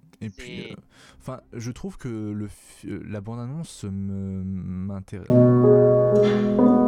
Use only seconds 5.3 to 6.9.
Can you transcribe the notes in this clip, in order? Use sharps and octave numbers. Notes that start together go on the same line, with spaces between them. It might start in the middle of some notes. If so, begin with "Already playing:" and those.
Already playing: B2
G#4
G#3
B3